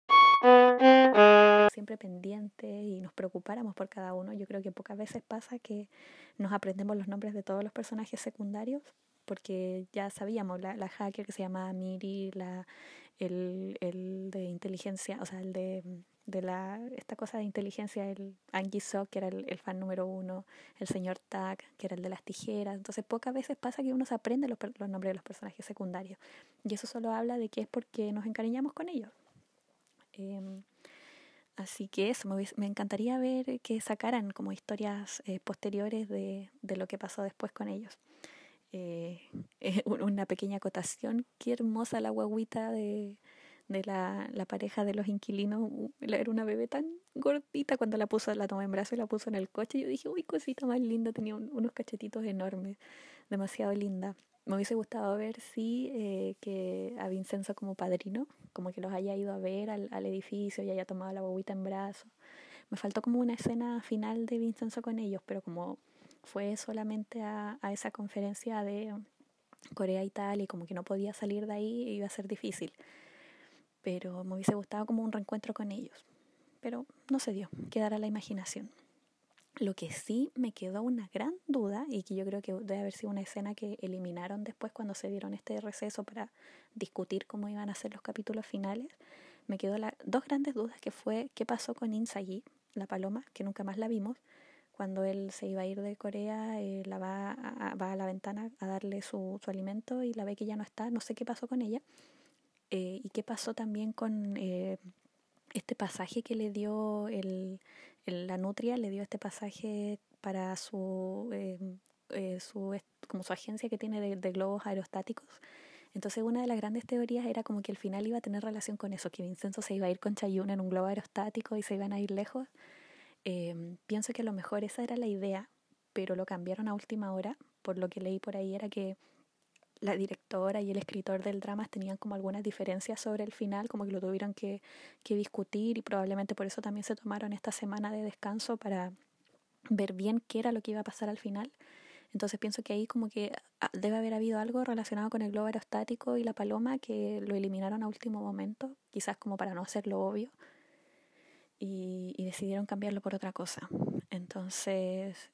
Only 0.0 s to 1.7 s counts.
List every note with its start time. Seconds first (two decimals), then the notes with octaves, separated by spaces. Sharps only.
0.10 C#6
0.44 B3
0.80 C4
1.15 G#3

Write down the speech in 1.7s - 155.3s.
siempre pendientes y nos preocupáramos por cada uno. Yo creo que pocas veces pasa que nos aprendemos los nombres de todos los personajes secundarios, porque ya sabíamos, la, la hacker que se llamaba Miri, la, el, el de inteligencia, o sea, el de, de la, esta cosa de inteligencia, el Angie Sok, que era el, el, fan número uno, el señor Tak, que era el de las tijeras. Entonces, pocas veces pasa que uno se aprende los, los nombres de los personajes secundarios. Y eso solo habla de que es porque nos encariñamos con ellos. Eh, así que eso, me, me, encantaría ver que sacaran como historias eh, posteriores de, de, lo que pasó después con ellos. Eh, una pequeña acotación, qué hermosa la guaguita de, de la, la pareja de los inquilinos. Era una bebé tan gordita cuando la puso, la tomó en brazo y la puso en el coche. Yo dije, uy, cosita más linda, tenía unos cachetitos enormes, demasiado linda. Me hubiese gustado ver, sí, eh, que a Vincenzo como padrino, como que los haya ido a ver al, al edificio y haya tomado la bobita en brazo. Me faltó como una escena final de Vincenzo con ellos, pero como fue solamente a, a esa conferencia de Corea y tal, y como que no podía salir de ahí, iba a ser difícil. Pero me hubiese gustado como un reencuentro con ellos. Pero no se dio, quedará la imaginación. Lo que sí me quedó una gran duda y que yo creo que debe haber sido una escena que eliminaron después cuando se dieron este receso para discutir cómo iban a ser los capítulos finales, me quedó la, dos grandes dudas que fue qué pasó con Insagi, la paloma, que nunca más la vimos. Cuando él se iba a ir de Corea, eh, la va a, va a la ventana a darle su, su, alimento y la ve que ya no está, no sé qué pasó con ella. Eh, y qué pasó también con eh, este pasaje que le dio el, la nutria, le dio este pasaje para su, eh, su como su agencia que tiene de, globos aerostáticos. Entonces una de las grandes teorías era como que al final iba a tener relación con eso, que Vincenzo se iba a ir con Chayun en un globo aerostático y se iban a ir lejos. Pienso que a lo mejor esa era la idea, pero lo cambiaron a última hora. Por lo que leí por ahí era que la directora y el escritor del drama tenían como algunas diferencias sobre el final, como que lo tuvieron que, que discutir y probablemente por eso también se tomaron esta semana de descanso para ver bien qué era lo que iba a pasar al final. Entonces pienso que ahí como que ah, debe haber habido algo relacionado con el globo aerostático y la paloma que lo eliminaron a último momento, quizás como para no hacerlo obvio, y, y decidieron cambiarlo por otra cosa. Entonces,